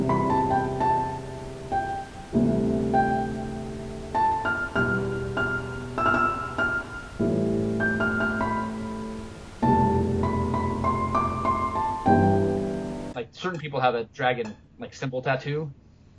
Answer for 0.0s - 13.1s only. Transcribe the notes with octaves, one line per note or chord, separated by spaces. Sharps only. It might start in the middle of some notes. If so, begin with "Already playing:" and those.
Already playing: E2 C3 E3 G3
B5
A5
G5
A5
G5
D2 C3 E3 G3
G5
A5
F6
E2 B2 G3 F6
F6
E6
F6
E6
F6
A1 A2 E3 G3
G6
F6
F6
B5
F1 E2 B2 G3 A5
B5
B5
C6
D6
C6
A5
G1 G2 E3 G3 G5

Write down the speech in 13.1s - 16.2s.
like certain people have a dragon like symbol tattoo,